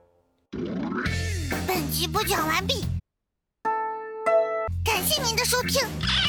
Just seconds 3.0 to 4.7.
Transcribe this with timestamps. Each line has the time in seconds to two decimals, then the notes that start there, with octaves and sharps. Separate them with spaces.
3.65 A4
4.26 E5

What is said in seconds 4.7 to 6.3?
感谢您的收听。